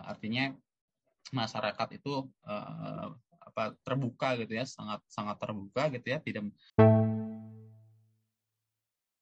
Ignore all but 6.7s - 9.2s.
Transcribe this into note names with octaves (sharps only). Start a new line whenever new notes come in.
A2 A3 E5 G5